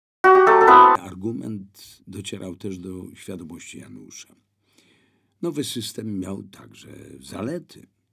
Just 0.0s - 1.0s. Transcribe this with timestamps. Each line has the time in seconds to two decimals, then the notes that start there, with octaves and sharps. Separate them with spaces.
0.24 F#4
0.35 G4
0.46 F#3 A3 A4
0.61 A4
0.67 B3 C4 E4 B4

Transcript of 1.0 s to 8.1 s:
argument docierał też do świadomości Janusza. Nowy system miał także zalety.